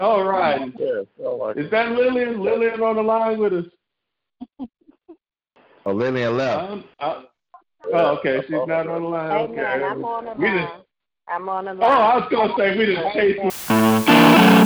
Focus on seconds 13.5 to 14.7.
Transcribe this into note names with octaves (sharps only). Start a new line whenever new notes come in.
A2
E3 A#3 D4 E4
F#3 A3 C#4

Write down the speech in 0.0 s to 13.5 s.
All right. Yes, like Is that Lillian? Lillian on the line with us? Oh, Lillian left. Um, uh, oh, okay. She's not on the line. Okay. Amen. I'm on the We just line. I'm on the Oh, I was gonna say we just chased Amen.